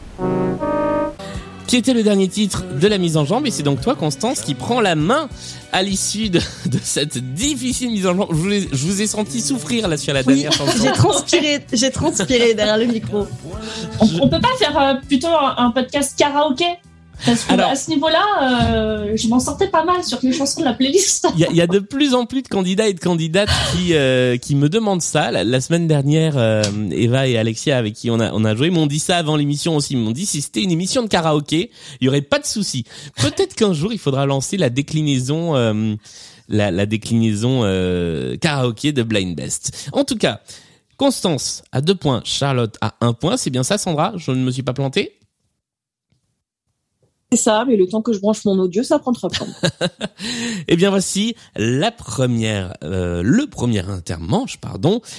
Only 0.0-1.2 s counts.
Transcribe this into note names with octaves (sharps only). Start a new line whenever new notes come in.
C3 D#3 F#3
G#1 D4 D#4 D5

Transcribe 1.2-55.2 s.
qui était le dernier titre de la mise en jambe? Et c'est donc toi Constance qui prend la main à l'issue de, de cette difficile mise en jambe. Je vous, ai, je vous ai senti souffrir là sur la Oui, dernière chanson. j'ai transpiré, j'ai transpiré derrière le micro. On, on peut pas faire euh, plutôt un, un podcast karaoké? Parce que Alors- à ce niveau-là, euh, je m'en sortais pas mal sur les chansons de la playlist. Il y, y a de plus en plus de candidats et de candidates qui euh, qui me demandent ça. La, la semaine dernière, euh, Eva et Alexia avec qui on a on a joué m'ont dit ça avant l'émission aussi. Ils m'ont dit si c'était une émission de karaoké, il y aurait pas de souci. Peut-être qu'un jour il faudra lancer la déclinaison euh, la, la déclinaison euh, karaoké de Blind Best. En tout cas, Constance à deux points, Charlotte à un point. C'est bien ça, Sandra? Je ne me suis pas planté C'est ça, mais le temps que je branche mon audio, ça prend temps. Eh bien voici la première, euh, le premier intermanche, pardon,